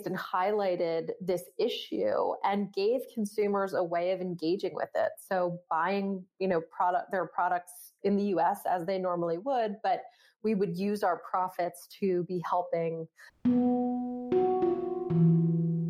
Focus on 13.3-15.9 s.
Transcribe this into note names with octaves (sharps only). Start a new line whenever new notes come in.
B3
F#4
F4
E3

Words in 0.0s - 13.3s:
and highlighted this issue and gave consumers a way of engaging with it. So buying, you know, product their products in the US as they normally would, but we would use our profits to be helping